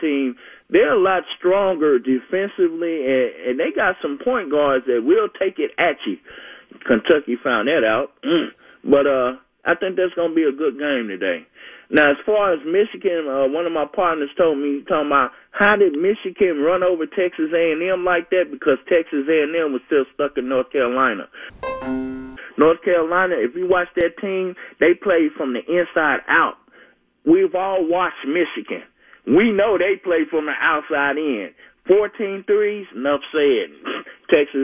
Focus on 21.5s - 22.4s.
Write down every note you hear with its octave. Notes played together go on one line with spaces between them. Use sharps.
C5
C3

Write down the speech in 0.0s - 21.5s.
team. They're a lot stronger defensively, and, and they got some point guards that will take it at you. Kentucky found that out. Mm. But uh, I think that's going to be a good game today. Now, as far as Michigan, uh, one of my partners told me, talking about how did Michigan run over Texas A&M like that? Because Texas A&M was still stuck in North Carolina.